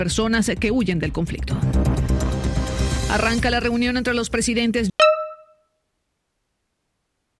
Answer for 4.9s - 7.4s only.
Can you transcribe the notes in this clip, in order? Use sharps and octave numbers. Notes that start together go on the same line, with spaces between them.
D#5 E6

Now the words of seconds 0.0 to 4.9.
personas que huyen del conflicto. Arranca la reunión entre los presidentes